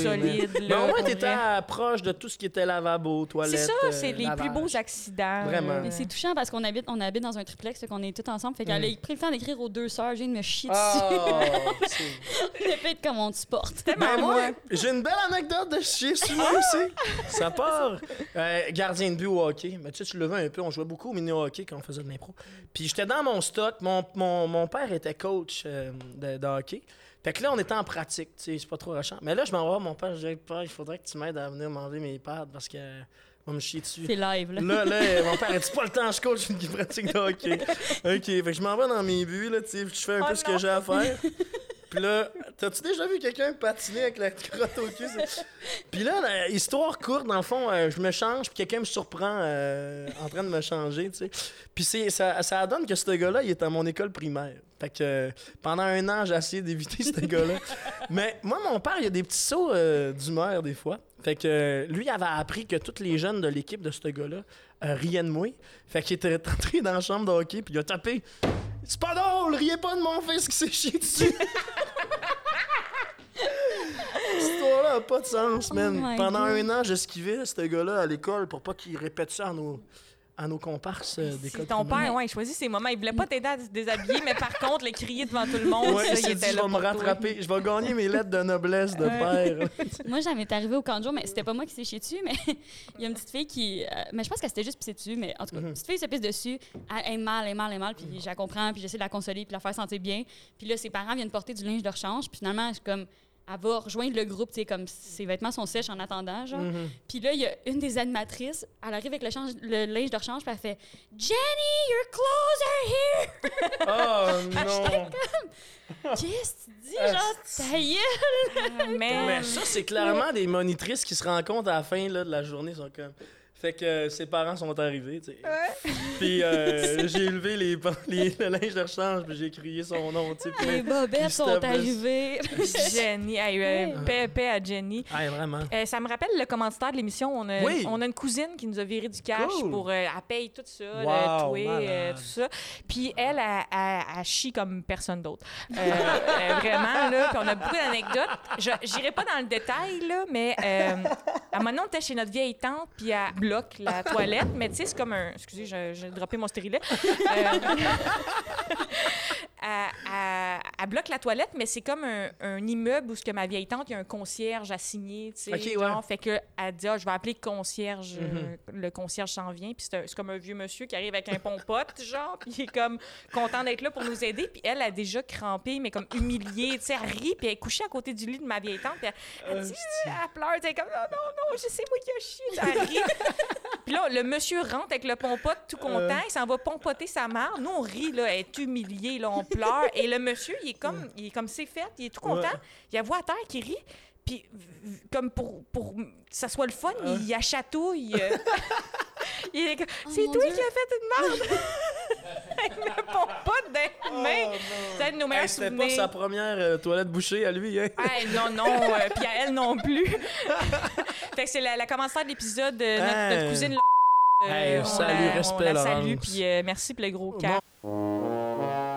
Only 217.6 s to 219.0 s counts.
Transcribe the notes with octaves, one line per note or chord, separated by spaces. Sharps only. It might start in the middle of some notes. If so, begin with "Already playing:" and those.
G#2
A#2
C#3